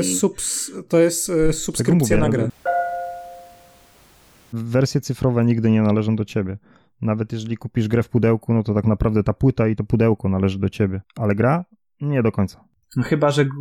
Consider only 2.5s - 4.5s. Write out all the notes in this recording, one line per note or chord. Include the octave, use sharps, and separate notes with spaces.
C5 F5